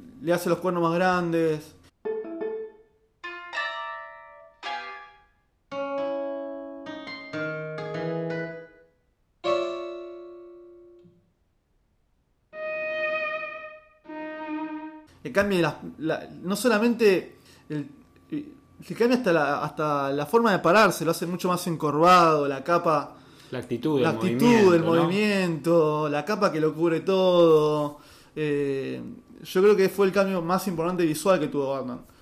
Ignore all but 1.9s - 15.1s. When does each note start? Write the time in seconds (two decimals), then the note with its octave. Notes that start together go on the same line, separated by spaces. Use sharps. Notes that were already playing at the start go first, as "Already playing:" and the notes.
2.05 A4
2.24 E4
2.41 A4
3.24 F4
3.53 D5 E5 A#5
4.63 B3 G4 F5 G#5
5.71 C#4
5.98 E4
6.86 D#4
7.07 C6
7.33 D#3
7.78 G#4
7.94 E3
8.30 B4
9.44 F4 C#5 D5 E5 C#6
12.55 D#5
14.07 D#4